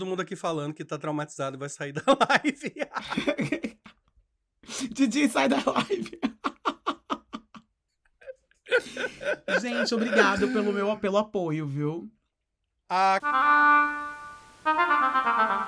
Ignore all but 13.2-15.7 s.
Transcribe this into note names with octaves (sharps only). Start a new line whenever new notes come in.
D4
C4
D4
D#4
F4
D4
C4
C4
A#3
A3
G3